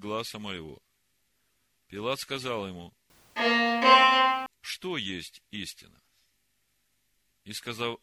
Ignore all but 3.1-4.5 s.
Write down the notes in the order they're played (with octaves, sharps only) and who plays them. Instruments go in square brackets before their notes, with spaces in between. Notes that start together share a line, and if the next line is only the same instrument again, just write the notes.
[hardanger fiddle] A#3
C4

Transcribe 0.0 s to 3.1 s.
гласа моего. Пилат сказал ему,